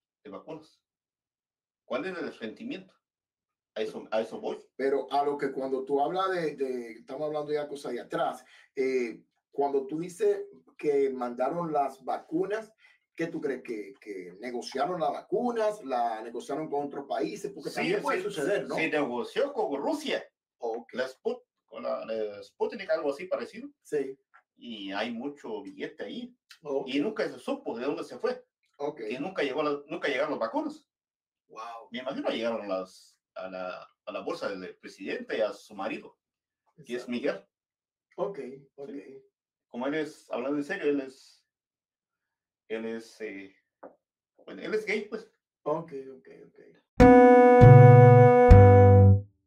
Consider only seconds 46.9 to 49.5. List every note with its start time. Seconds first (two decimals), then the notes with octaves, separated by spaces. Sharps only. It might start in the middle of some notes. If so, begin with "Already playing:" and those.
47.00 B3 C4 D4
47.61 A#2 C#3
48.51 G2